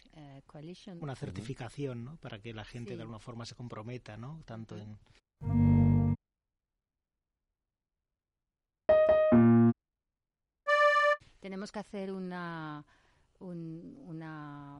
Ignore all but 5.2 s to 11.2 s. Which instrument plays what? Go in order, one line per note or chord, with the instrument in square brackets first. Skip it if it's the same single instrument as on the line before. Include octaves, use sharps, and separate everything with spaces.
[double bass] G1 A#3
[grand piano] D#5
D#5
A#2
[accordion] D5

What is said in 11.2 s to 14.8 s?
Tenemos que hacer una un- una,